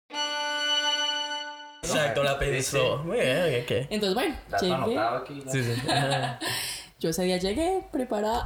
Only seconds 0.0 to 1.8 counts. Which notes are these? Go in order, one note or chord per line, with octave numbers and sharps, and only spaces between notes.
D4 F#6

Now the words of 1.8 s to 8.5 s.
Exacto, la pensó. Muy bien, ok. Entonces, bueno, anotado aquí. ya. Sí, sí. Yo ese día llegué preparada.